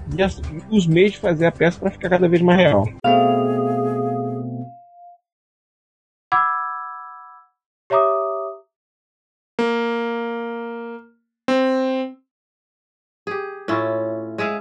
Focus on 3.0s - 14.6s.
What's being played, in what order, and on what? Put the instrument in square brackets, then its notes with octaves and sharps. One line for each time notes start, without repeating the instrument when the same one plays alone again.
[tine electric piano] B2 A3 C4 [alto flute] G#4 [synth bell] F5
[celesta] F#5 B5 D6 E6 G#6
G4 C#5 E5 A#5 D6 D#6
[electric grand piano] A#3
C4
[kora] G4 G#4
A2 C#4 E4 F4
G#3 G#4 E5 F5